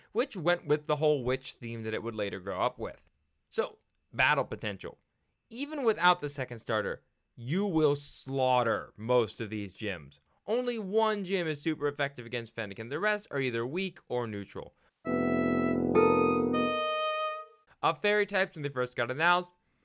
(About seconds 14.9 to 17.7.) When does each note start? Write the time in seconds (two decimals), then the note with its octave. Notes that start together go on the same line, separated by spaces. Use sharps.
15.06 F1 B3 E5
15.95 A4 A#4 D#6
16.54 D#5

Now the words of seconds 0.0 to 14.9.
which went with the whole witch theme that it would later grow up with. So, battle potential. Even without the second starter, you will slaughter most of these gyms. Only one gym is super effective against Fennekin. The rest are either weak or neutral.